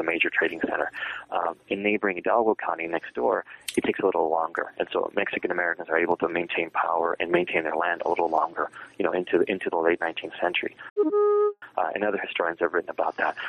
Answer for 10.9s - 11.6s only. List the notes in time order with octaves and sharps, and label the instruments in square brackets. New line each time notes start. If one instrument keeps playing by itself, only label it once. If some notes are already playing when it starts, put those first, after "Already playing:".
[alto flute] G#4
D#4
G#4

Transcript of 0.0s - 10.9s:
a major trading center. Um, in neighboring Hidalgo County next door, it takes a little longer, and so Mexican Americans are able to maintain power and maintain their land a little longer, you know, into into the late 19th century.